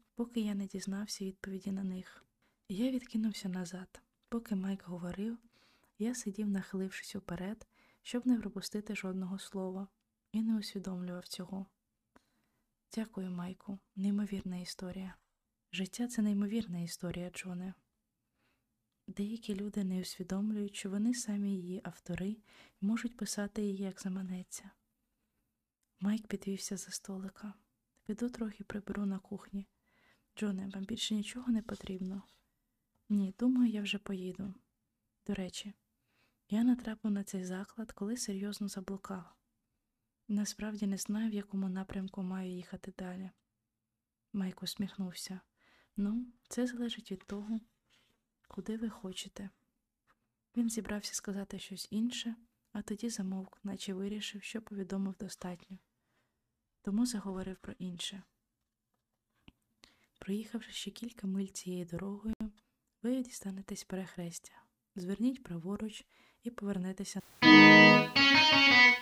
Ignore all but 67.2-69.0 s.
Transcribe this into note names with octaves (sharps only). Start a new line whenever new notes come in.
D#3 G#3 B3 D#4
C#4
D#4
C#4
B3